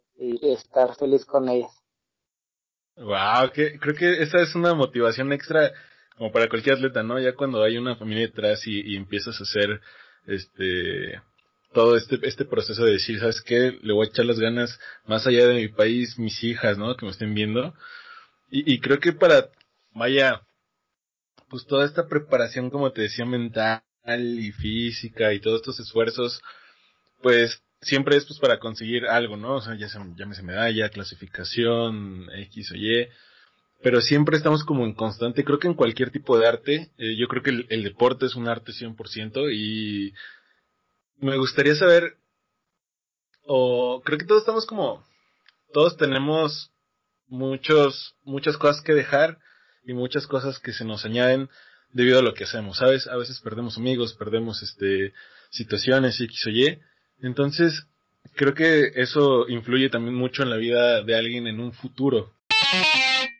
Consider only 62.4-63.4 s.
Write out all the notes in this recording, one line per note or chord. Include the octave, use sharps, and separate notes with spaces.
A4
C#4
F#3
D#4
C4